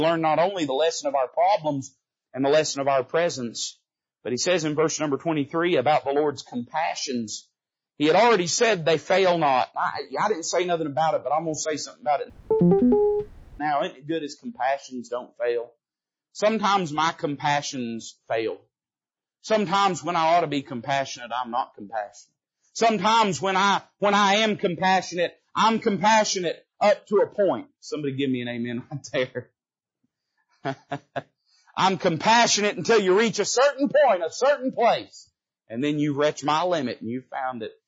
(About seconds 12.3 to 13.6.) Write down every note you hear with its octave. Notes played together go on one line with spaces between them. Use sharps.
A4
F3
G4
B3
G#4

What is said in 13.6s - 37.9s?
now. Isn't it good his compassions don't fail? Sometimes my compassions fail. Sometimes when I ought to be compassionate, I'm not compassionate. Sometimes when I, when I am compassionate, I'm compassionate up to a point. Somebody give me an amen right there. I'm compassionate until you reach a certain point, a certain place. And then you reach my limit and you found it.